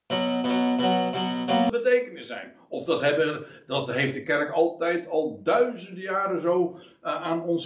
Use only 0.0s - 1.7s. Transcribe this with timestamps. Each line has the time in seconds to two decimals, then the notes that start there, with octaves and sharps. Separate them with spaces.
0.10 B2 F#3
0.44 B2 F#3
0.79 B2 F#3
1.13 B2 F#3
1.48 B2 F#3 A#3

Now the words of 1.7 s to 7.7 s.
betekenis zijn. Of dat, hebben, dat heeft de kerk altijd al duizenden jaren zo uh, aan ons